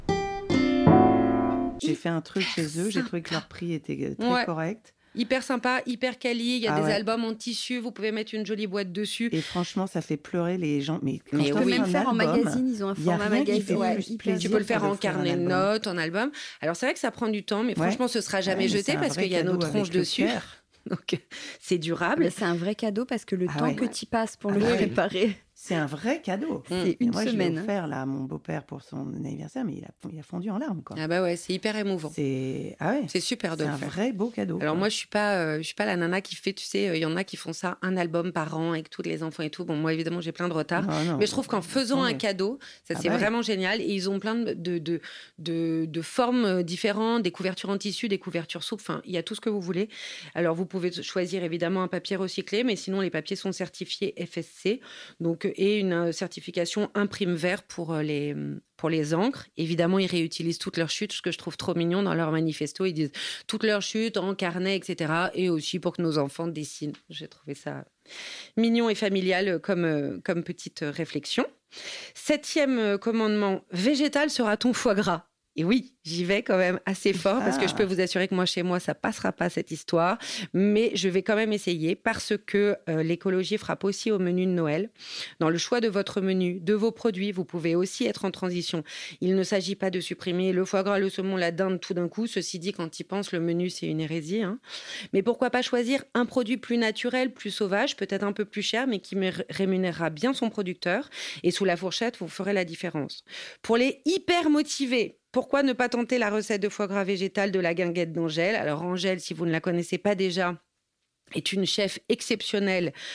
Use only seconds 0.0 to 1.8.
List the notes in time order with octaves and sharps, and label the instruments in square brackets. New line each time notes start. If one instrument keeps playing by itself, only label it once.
[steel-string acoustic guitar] G4
C4 D4 F4
[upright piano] A2 F#4